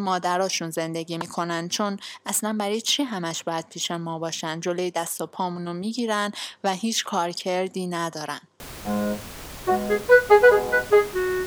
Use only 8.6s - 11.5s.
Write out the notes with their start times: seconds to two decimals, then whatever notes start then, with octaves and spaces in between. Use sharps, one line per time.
8.84 G#2 G#3
9.67 B2 G#3 F#4
9.88 G#4
10.09 B4
10.30 G#4
10.42 B4
10.51 G#3 G#4
10.55 B2
10.72 B4
10.92 G#4
11.13 F#4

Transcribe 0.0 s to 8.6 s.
مادراشون زندگی می‌کنن. چون اصلا برای چی همش باید پیش ما باشن؟ جلوی دست و پامونو می‌گیرن و هیچ کارکردی ندارن.